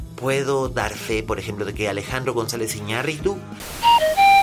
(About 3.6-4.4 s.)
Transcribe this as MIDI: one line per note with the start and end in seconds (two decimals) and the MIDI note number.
3.83 4.00 82
4.00 4.15 75
4.16 4.40 79